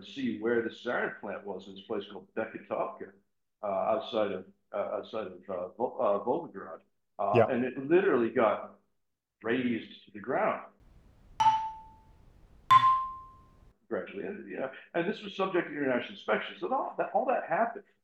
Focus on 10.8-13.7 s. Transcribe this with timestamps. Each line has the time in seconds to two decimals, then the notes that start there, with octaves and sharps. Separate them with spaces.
11.40 A5
12.71 C6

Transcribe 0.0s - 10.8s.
see where the sarin plant was in this place called Beketovka, uh, outside of uh, outside of uh, Vol- uh, Volgograd, uh, Yeah. and it literally got razed to the ground